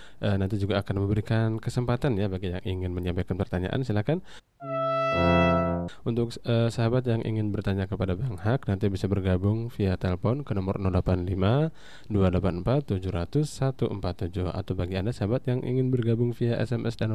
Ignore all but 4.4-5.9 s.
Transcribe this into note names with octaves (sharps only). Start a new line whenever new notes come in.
C#3 E5
F2